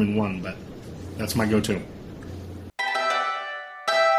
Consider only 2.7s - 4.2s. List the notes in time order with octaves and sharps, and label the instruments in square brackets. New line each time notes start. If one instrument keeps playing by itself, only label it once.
[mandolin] G5 B5
A5
E5 G5
D5 F#5
E5 G5